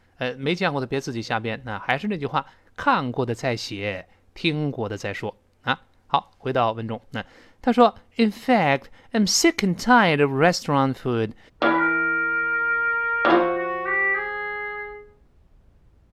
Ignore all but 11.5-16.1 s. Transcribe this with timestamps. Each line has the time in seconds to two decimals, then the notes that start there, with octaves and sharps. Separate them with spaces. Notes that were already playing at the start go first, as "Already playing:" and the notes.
11.62 E3 A#4
11.69 B4
11.78 A#4
13.25 E3
13.30 F3 F#4
13.58 F#4
13.86 G4
14.14 G#4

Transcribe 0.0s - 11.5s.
呃，没见过的别自己瞎编。那还是那句话，看过的再写，听过的再说啊。好，回到文中，那 他说，In fact, I'm sick and tired of restaurant food。